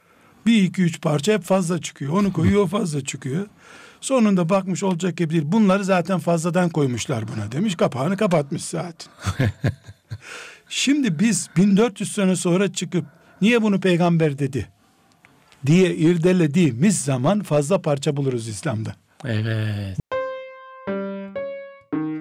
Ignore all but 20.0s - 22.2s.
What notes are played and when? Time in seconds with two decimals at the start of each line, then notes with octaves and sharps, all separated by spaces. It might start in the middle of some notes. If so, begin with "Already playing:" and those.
20.12 C5
20.87 G3
21.36 C#5
21.93 D#3